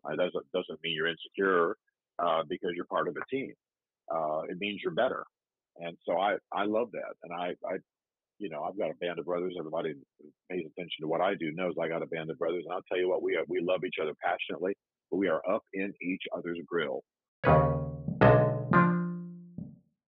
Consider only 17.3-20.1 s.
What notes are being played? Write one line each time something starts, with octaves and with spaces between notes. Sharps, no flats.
D#2 C#3 B4 C#5
B1 D3 G#3 F#4 D#5 E5
F3 D4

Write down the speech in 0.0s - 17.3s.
It doesn't, doesn't mean you're insecure uh, because you're part of a team. Uh, it means you're better. And so I, I love that. And I, I, you know, I've got a band of brothers. Everybody pays attention to what I do knows I got a band of brothers. And I'll tell you what, we, are, we love each other passionately, but we are up in each other's grill